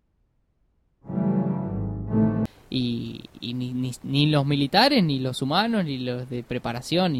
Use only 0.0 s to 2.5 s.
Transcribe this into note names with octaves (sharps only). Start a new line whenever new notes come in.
G2 C#3 E3 F#3 G3 A3
G#1 G#2
A2 C3 D#3 E3 A3